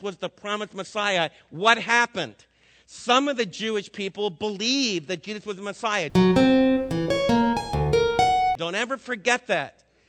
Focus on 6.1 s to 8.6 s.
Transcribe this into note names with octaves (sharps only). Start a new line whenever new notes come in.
F#3
C4
E3
C#5
A#3
G#5
D2
A#4
F#5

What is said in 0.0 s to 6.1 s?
was the promised Messiah, what happened? Some of the Jewish people believed that Jesus was the Messiah.